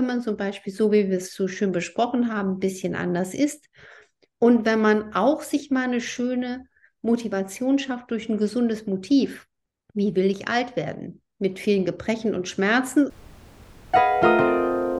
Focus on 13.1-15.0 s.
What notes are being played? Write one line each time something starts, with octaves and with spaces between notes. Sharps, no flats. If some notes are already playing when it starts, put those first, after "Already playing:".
G#4 B4 D#5 F5 F#5
A3 F4 A#4 D#6
C4 A4 C5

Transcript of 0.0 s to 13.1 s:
man zum Beispiel, so wie wir es so schön besprochen haben, ein bisschen anders isst und wenn man auch sich mal eine schöne Motivation schafft durch ein gesundes Motiv, wie will ich alt werden? Mit vielen Gebrechen und Schmerzen